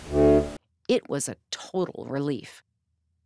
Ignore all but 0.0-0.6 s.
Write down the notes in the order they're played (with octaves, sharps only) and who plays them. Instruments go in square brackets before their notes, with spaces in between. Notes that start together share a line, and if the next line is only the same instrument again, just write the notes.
[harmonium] D2